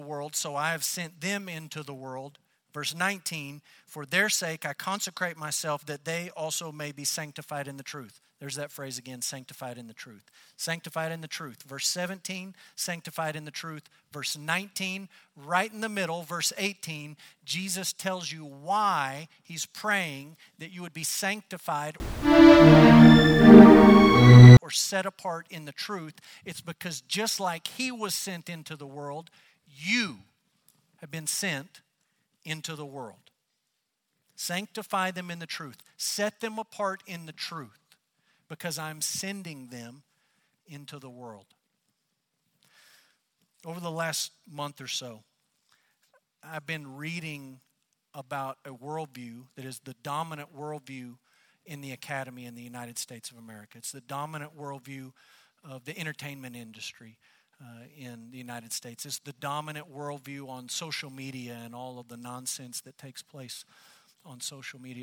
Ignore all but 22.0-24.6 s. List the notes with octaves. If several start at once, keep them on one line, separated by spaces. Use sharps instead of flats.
D4 E4
D#3 A#3
A6
G#3 A#3 D#4 G4
C#6
B2 B6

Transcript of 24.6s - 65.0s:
or set apart in the truth. It's because just like he was sent into the world, you have been sent into the world. Sanctify them in the truth. Set them apart in the truth because I'm sending them into the world. Over the last month or so, I've been reading about a worldview that is the dominant worldview in the academy in the United States of America. It's the dominant worldview of the entertainment industry uh, in the United States. It's the dominant worldview on social media and all of the nonsense that takes place on social media.